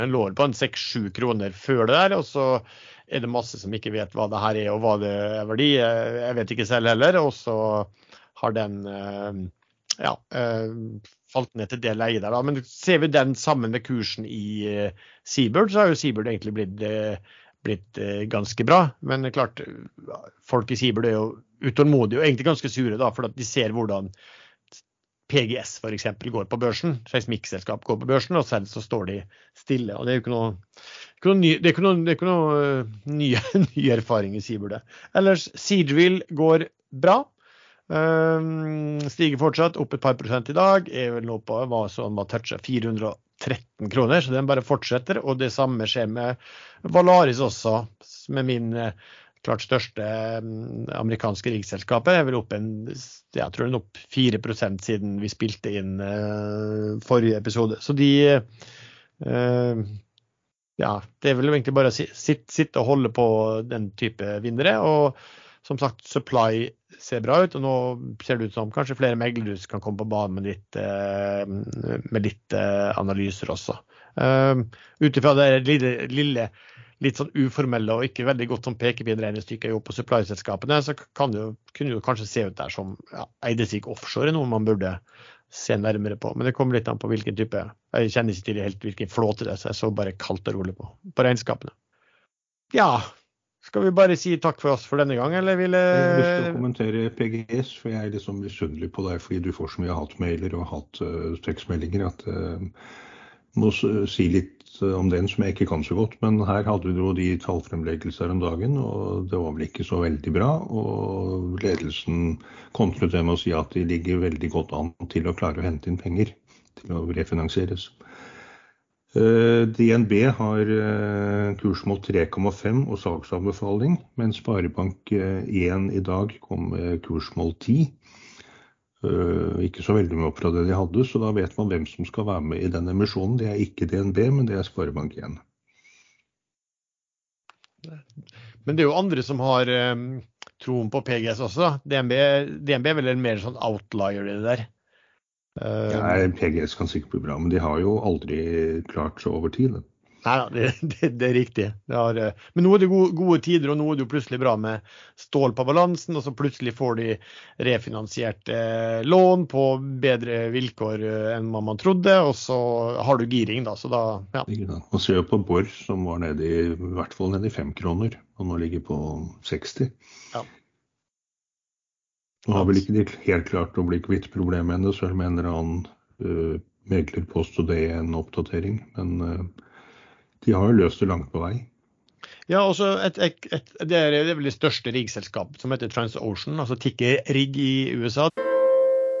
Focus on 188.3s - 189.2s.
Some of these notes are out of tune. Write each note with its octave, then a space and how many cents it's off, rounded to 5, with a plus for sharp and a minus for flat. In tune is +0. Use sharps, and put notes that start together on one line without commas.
E4 +0 A4 +40 C5 +15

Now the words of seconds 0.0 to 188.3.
Den lå på en seks-sju kroner før det der. Og så er det masse som ikke vet hva det her er og hva det er verdi. Jeg vet ikke selv heller. Og så har den ja, falt ned til det leiet der. Men ser vi den sammen med kursen i Seabird, så har jo Seabird egentlig blitt, blitt ganske bra. Men klart, folk i Seabird er jo utålmodige og egentlig ganske sure, da, for de ser hvordan PGS f.eks. går på børsen, seismikkselskap går på børsen, og selv så står de stille. og Det er jo ikke noe, ikke noe, ny, det er ikke noe, det er ikke noe ny, ny, erfaring i Seabird. Ellers, Seedrill går bra. Um, stiger fortsatt opp et par prosent i dag. Er vel nå på hva som har toucha 413 kroner, så den bare fortsetter. Og det samme skjer med Valaris også, med min uh, klart største mm, amerikanske riksselskapet er vel opp en, jeg tror den opp 4% siden vi spilte inn uh, forrige episode. Så de uh, Ja, det er vel egentlig bare å sitte og holde på den type vinnere. Og som sagt, supply ser bra ut, og nå ser det ut som kanskje flere meglere kan komme på banen med litt, uh, med litt analyser også. Ut ifra det lille, lille litt sånn uformelle og ikke veldig godt som pekepinregnestykke på supply-selskapene, så det jo, kunne det kanskje se ut der som ja, Eidesvik offshore er noe man burde se nærmere på. Men det kommer litt an på hvilken type Jeg kjenner ikke til helt hvilken flåte det er, så jeg så bare kaldt og rolig på, på regnskapene. Ja, skal vi bare si takk for oss for denne gang, eller vil Jeg har lyst til å kommentere PGS, for jeg er liksom misunnelig på deg fordi du får så mye hatmailer og hat-tekstmeldinger at uh, må si litt om den som jeg ikke kan så godt. Men her hadde vi jo de tallfremleggelser om dagen, og det var vel ikke så veldig bra. Og ledelsen kontret med å si at de ligger veldig godt an til å klare å hente inn penger til å refinansieres. Eh, DNB har eh, kursmål 3,5 og saksanbefaling, mens Sparebank1 i dag kom med kursmål 10. Eh, ikke så veldig mye opp fra det de hadde, så da vet man hvem som skal være med i den emisjonen. Det er ikke DNB, men det er Sparebank1. Men det er jo andre som har troen på PGS også. DNB, DNB er vel en mer sånn outlier i det der? Uh, ja, PGS kan sikkert bli bra, men de har jo aldri klart så over tid. Nei det, det, det, er riktig. Det har, eh, men nå er det gode, gode, tider, og nå er det jo plutselig bra med stål på balansen. Og så plutselig får de refinansiert eh, lån på bedre vilkår eh, enn hva man trodde. Og så har du giring, da. Så da, ja. Og se på Borr, som var nede i, i hvert fall nede i fem kroner, og nå ligger på 60. Ja. Nå har vel ikke de helt klart å bli kvitt problemet ennå, selv med en eller annen uh, meglerpost og det er en oppdatering. Men uh, de har jo løst det langt på vei. Ja, også et, et, et, det, er, det vel det største riggselskapet som heter TransOcean, altså Tikke Rigg i USA.